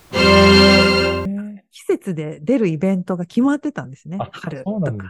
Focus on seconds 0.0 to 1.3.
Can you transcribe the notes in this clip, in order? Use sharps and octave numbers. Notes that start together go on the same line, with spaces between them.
F2 G3 C5 F6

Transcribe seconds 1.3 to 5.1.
季節で出るイベントが決まってたんですね。春とか。